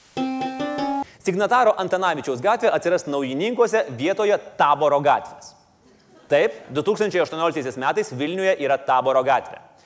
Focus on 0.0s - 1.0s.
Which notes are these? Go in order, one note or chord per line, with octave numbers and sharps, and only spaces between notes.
C4
C4
D4
C#4